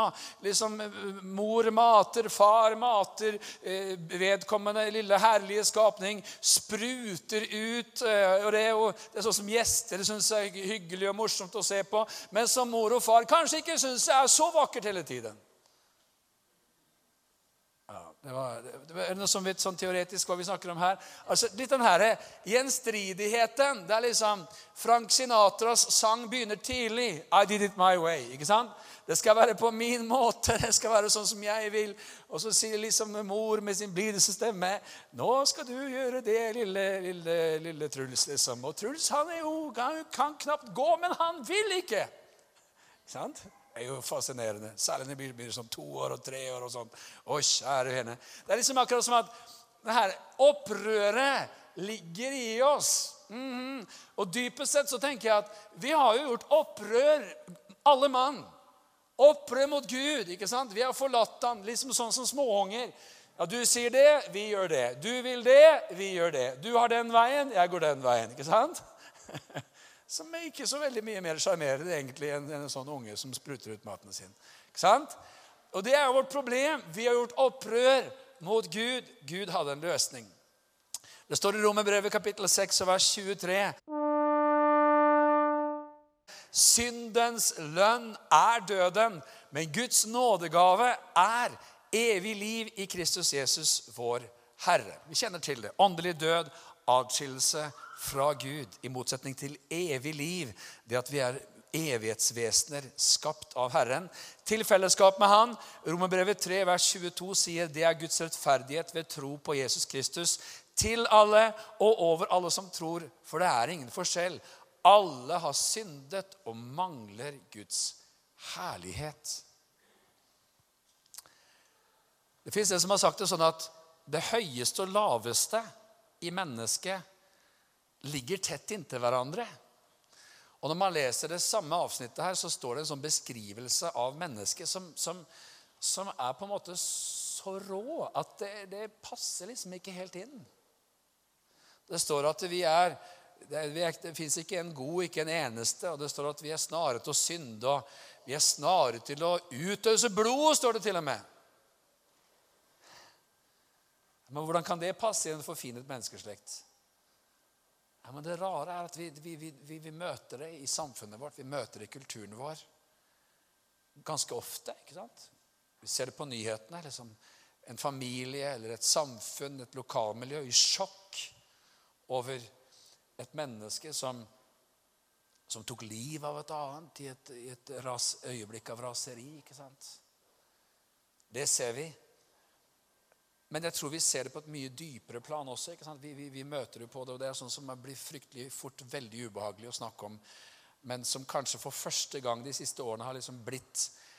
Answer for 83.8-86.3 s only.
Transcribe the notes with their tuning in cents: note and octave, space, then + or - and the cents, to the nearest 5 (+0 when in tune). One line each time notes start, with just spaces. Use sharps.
D4 +20